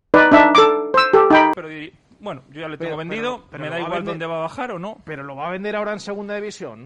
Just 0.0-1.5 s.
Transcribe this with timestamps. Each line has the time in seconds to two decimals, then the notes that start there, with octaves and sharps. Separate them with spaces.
0.14 D#4 B4 D5
0.32 D4 D#4 E5
0.55 A4 D6
0.94 C5 E6
1.13 G4 A4
1.30 D#4 G5 B5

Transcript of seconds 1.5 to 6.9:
pero diría, bueno, yo ya le tengo Pero- vendido, pero- pero me da igual vender- dónde va a bajar o no. Pero lo va a vender ahora en segunda división.